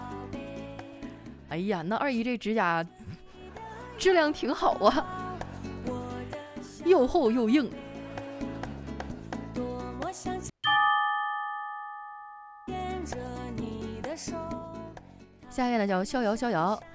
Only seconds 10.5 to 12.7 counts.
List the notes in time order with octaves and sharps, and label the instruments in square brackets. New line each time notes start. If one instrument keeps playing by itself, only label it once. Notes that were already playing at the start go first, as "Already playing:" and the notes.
[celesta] G#5 D6 D#6 A6 G7